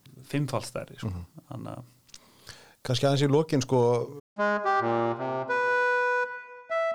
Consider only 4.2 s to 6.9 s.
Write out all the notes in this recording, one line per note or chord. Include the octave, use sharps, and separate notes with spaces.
G#3
G4
A#2
C3
B4
E5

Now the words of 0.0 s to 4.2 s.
fimmfald stærri sko. mm -hmm. að Kannski aðeins í lokin sko,